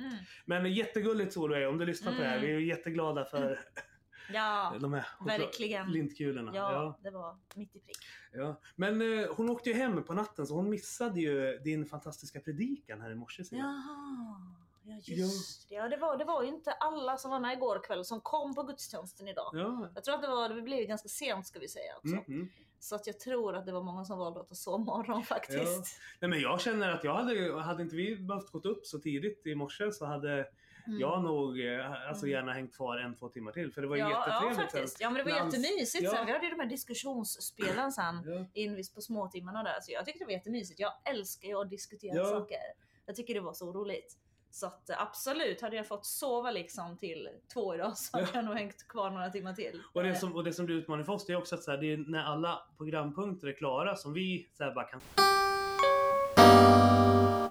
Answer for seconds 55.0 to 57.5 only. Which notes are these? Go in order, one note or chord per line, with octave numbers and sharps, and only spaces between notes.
G4
C#5 C#6
G2 G3 A#3 B3 D#4 G4